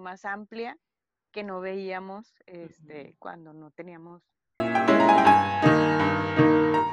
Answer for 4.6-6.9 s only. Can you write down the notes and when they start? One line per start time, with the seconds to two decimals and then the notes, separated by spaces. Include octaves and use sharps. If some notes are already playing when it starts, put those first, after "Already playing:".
Already playing: A#2 C#4 E4 E5
4.75 G5
4.88 G#3 C#4 E4
5.00 A#5
5.09 G#5
5.18 G5
5.25 G2 G#5
5.62 D#3 A#3 D#4
6.00 G2
6.36 D#3 A#3 D#4
6.74 A#5